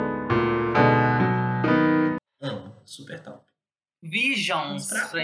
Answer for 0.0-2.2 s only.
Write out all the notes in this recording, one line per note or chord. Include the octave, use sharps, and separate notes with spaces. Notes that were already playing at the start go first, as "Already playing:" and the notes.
Already playing: D2 D3 G#3 B3 D#4
D2 A#2
B2 D3 G#3 B3 D#4
B2 F#3
D#3 B3 D#4